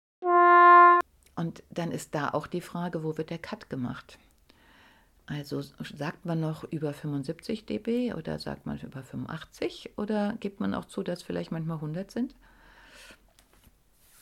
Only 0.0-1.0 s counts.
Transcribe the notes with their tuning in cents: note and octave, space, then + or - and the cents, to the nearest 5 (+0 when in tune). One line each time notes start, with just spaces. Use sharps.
F4 +5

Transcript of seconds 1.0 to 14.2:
und dann ist da auch die Frage, wo wird der Cut gemacht? Also sagt man noch über 75 dB oder sagt man über 85 oder gibt man auch zu, dass vielleicht manchmal 100 sind?